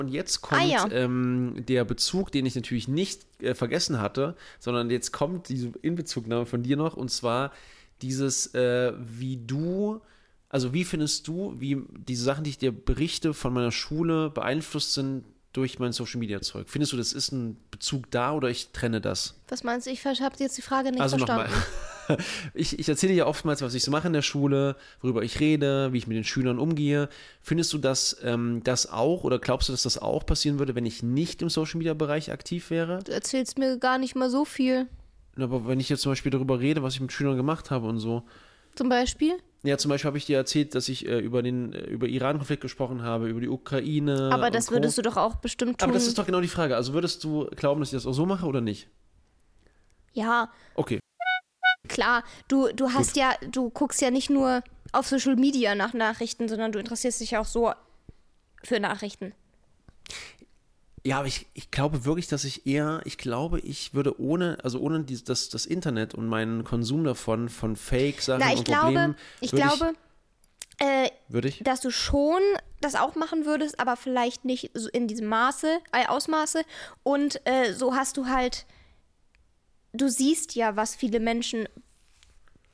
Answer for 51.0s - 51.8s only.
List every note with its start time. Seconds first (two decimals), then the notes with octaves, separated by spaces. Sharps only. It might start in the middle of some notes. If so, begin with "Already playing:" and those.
51.20 F5
51.24 F#5
51.63 F#5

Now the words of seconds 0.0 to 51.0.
Und jetzt kommt Ah, ja. ähm, der Bezug, den ich natürlich nicht äh, vergessen hatte, sondern jetzt kommt diese Inbezugnahme von dir noch. Und zwar dieses, äh, wie du, also wie findest du, wie diese Sachen, die ich dir berichte von meiner Schule, beeinflusst sind durch mein Social Media Zeug? Findest du, das ist ein Bezug da oder ich trenne das? Was meinst du? Ich habe jetzt die Frage nicht Also verstanden. nochmal. Ich, ich erzähle ja oftmals, was ich so mache in der Schule, worüber ich rede, wie ich mit den Schülern umgehe. Findest du das, ähm, das auch oder glaubst du, dass das auch passieren würde, wenn ich nicht im Social Media Bereich aktiv wäre? Du erzählst mir gar nicht mal so viel. Aber wenn ich jetzt zum Beispiel darüber rede, was ich mit Schülern gemacht habe und so. Zum Beispiel? Ja, zum Beispiel habe ich dir erzählt, dass ich äh, über den äh, über Iran-Konflikt gesprochen habe, über die Ukraine. Aber das würdest du doch auch bestimmt tun. Aber das ist doch genau die Frage. Also würdest du glauben, dass ich das auch so mache oder nicht? Ja, Okay.